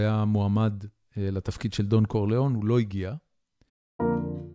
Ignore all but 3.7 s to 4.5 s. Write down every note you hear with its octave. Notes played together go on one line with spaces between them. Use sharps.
F2 D3 F3 A#3 A#4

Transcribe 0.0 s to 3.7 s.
היה מועמד לתפקיד של דון קורליאון, הוא לא הגיע,